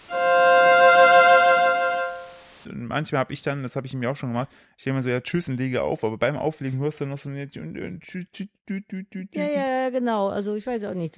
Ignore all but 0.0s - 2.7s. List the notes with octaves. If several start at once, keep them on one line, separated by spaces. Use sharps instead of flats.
C5 F5